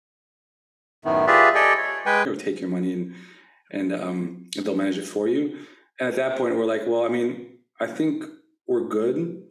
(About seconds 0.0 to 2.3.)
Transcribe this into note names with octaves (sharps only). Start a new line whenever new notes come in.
F#2 A2 D#3 A3 B3
F4 G4 G#4 B4 D5 E5
G4 A4 D5 D#5 G5 G#5
C#5
G#3 B4 G5 G#5